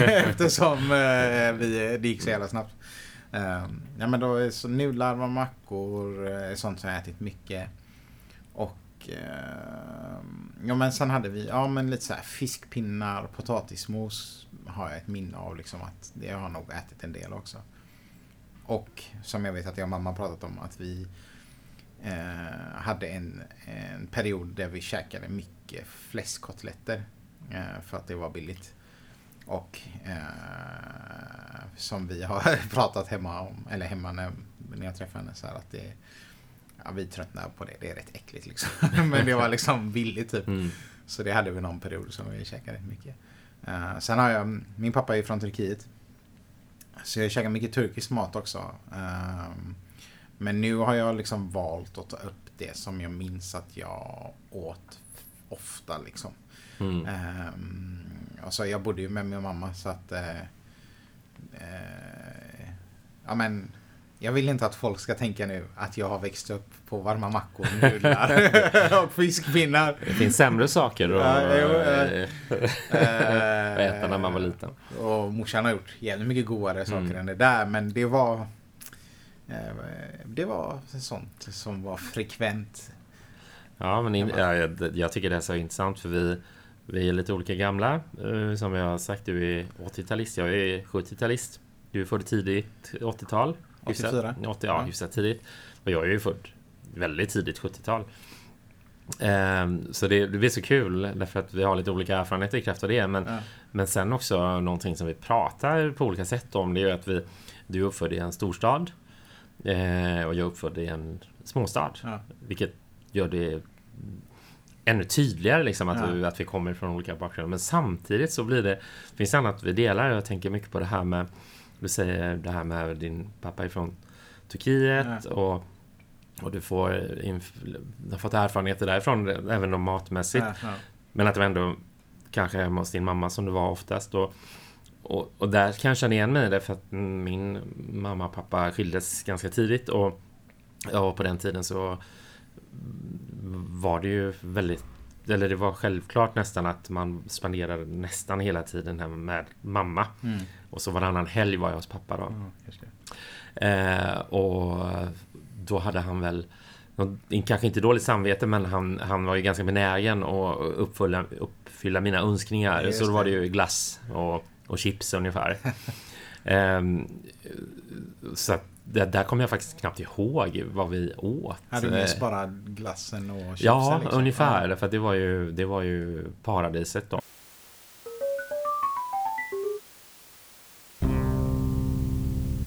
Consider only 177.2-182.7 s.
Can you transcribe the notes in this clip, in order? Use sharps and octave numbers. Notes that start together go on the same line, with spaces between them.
A#4
C#5
F#6
D5
D6
C#6
B5
G5
A5
B6
G4
G#4
D1 C2 C3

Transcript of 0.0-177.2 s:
Eftersom eh, vi, det gick så jävla snabbt. Eh, ja men då är så nudlar, varma mackor, eh, sånt som jag ätit mycket. Och eh, ja men sen hade vi, ja men lite så här fiskpinnar, potatismos har jag ett minne av liksom att det har jag nog ätit en del också. Och som jag vet att jag och mamma pratat om att vi eh, hade en, en period där vi käkade mycket fläskkotletter. Eh, för att det var billigt. Och eh, som vi har pratat hemma om, eller hemma när, när jag träffade henne så här att det Ja, vi tröttnar på det. Det är rätt äckligt liksom. Men det var liksom billigt typ. Mm. Så det hade vi någon period som vi käkade mycket. Eh, sen har jag, min pappa är från Turkiet. Så jag käkar mycket turkisk mat också. Ehm, men nu har jag liksom valt att ta upp det som jag minns att jag åt ofta liksom. Mm. Ehm, och så jag bodde ju med min mamma så att... eh, eh, ja men... Jag vill inte att folk ska tänka nu att jag har växt upp på varma mackor, nudlar och fiskpinnar. Det finns sämre saker att eh, Eh, äta när man var liten. Och morsan har gjort jävligt mycket godare saker Mm. än det där. Men det var... Det var sånt som var frekvent. Ja, men in, ja, jag, jag tycker det är så intressant för vi, vi är lite olika gamla. eh, Som jag har sagt, du är 80-talist, jag är 70-talist. Du är född tidigt 80-tal. hyfsat. 84. 80, ja, Ja. hyfsat tidigt. Och jag är ju född väldigt tidigt 70-tal. Ehm, så det, det blir så kul därför att vi har lite olika erfarenheter i kraft av det. Men, Ja. men sen också någonting som vi pratar på olika sätt om det är ju att vi, du är uppfödd i en storstad eh, och jag är uppfödd i en småstad. Ja. Vilket gör det ännu tydligare liksom att, Ja. vi, att vi kommer från olika bakgrunder. Men samtidigt så blir det, finns det annat vi delar. Jag tänker mycket på det här med, du säger det här med din pappa ifrån Turkiet och, och du får du har fått erfarenheter därifrån, även om matmässigt. Ja, ja. Men att du ändå kanske hemma hos din mamma som du var oftast. Och, och, och där kan jag känna igen mig därför att min mamma och pappa skildes ganska tidigt. Och, och på den tiden så var det ju väldigt eller det var självklart nästan att man spenderade nästan hela tiden hemma med mamma. Mm. Och så varannan helg var jag hos pappa då. Det. Eh, och då hade han väl kanske inte dåligt samvete men han, han var ju ganska benägen att uppfylla, uppfylla mina önskningar. Just så då var det ju glass och, och chips ungefär. Ehm, så att det, där kommer jag faktiskt knappt ihåg vad vi åt. Ja, du minns bara glassen och chipsen? Ja, liksom. ungefär. För att det var ju, det var ju paradiset då.